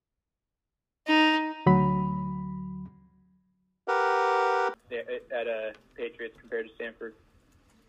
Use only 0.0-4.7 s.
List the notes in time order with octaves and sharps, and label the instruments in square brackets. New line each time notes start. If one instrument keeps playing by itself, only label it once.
[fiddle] D#4
[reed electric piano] D2 F#3 B5
[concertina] G4 A#4 B4 F#5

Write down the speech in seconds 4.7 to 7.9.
at, at uh, Patriots compared to Stanford.